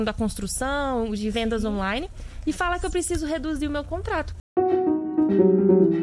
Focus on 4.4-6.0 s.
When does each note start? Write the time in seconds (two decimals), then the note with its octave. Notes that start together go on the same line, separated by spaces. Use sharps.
4.57 F#4
4.72 F#4
4.86 D#4
5.18 D#4
5.29 G3
5.38 F#3
5.58 G3
5.69 F#3
5.80 E3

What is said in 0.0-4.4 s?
da construção, de vendas online, e fala que eu preciso reduzir o meu contrato.